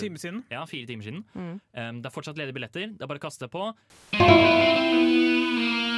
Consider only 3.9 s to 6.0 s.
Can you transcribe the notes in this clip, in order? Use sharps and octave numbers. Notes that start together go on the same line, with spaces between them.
G#3
A3 F4
A#3 E4
A#3
B3
C4
C4
B3
A#3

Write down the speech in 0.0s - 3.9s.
timer siden. Ja, fire timer siden. Mm. Um, det er fortsatt ledige billetter. Det er bare å kaste på.